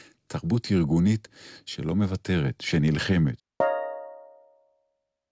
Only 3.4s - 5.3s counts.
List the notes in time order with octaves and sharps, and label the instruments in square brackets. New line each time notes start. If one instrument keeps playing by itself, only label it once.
[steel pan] C#5 D#5 F5 A#5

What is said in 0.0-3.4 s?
תרבות ארגונית שלא מוותרת, שנלחמת,